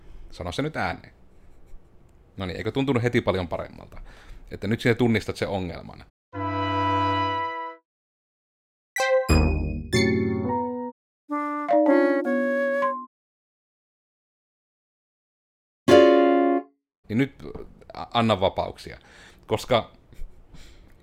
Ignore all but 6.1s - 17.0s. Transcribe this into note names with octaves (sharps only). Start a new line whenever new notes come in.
G2 E4 B4 B5
C5 G5 B6
G1 D#2 D#7
F#2 A2 C3 A6 C7 C#7
B3 A#5
D4
D#4 D5 F5
C#4 D4 F4
B3 C#5
C6
C#4 F4 F#4 G#4 D5 F5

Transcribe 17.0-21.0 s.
Niin nyt anna vapauksia. Koska